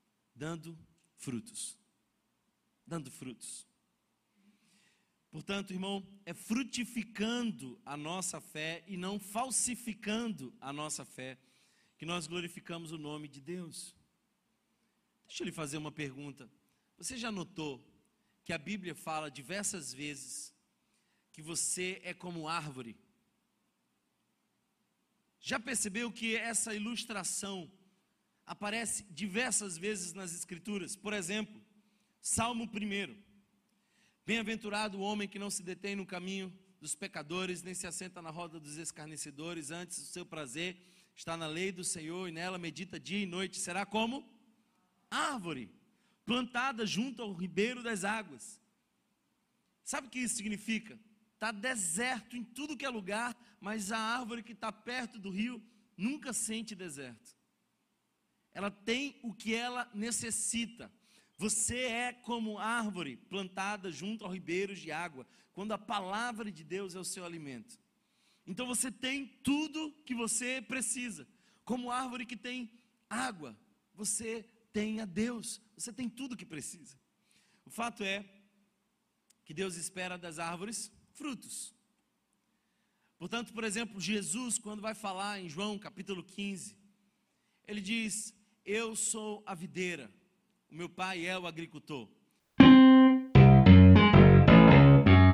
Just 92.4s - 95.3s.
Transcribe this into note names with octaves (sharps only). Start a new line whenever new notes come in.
C4
C2
F#2
G#3
F#1
A1
C#2
F#2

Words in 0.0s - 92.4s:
Dando frutos. Dando frutos. Portanto, irmão, é frutificando a nossa fé e não falsificando a nossa fé que nós glorificamos o nome de Deus. Deixa eu lhe fazer uma pergunta. Você já notou que a Bíblia fala diversas vezes que você é como árvore? Já percebeu que essa ilustração aparece diversas vezes nas Escrituras? Por exemplo, Salmo 1. Bem-aventurado o homem que não se detém no caminho dos pecadores, nem se assenta na roda dos escarnecedores, antes o seu prazer está na lei do Senhor e nela medita dia e noite. Será como árvore, plantada junto ao ribeiro das águas. Sabe o que isso significa? Está deserto em tudo que é lugar, mas a árvore que está perto do rio nunca sente deserto. Ela tem o que ela necessita. Você é como árvore plantada junto aos ribeiros de água, quando a palavra de Deus é o seu alimento. Então você tem tudo que você precisa. Como árvore que tem água, você tem a Deus, você tem tudo que precisa. O fato é que Deus espera das árvores frutos. Portanto, por exemplo, Jesus, quando vai falar em João capítulo 15, ele diz: Eu sou a videira, o meu pai é o agricultor.